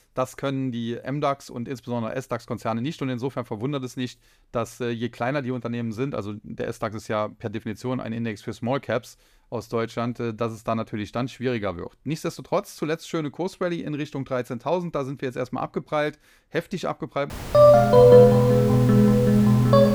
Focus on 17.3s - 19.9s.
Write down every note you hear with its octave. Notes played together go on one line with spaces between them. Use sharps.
B2 D5
G#3 F5
B2 B4
G#3 B4
B2
G#3
B2
G#3
B2
G#3
B2
G#3
C#5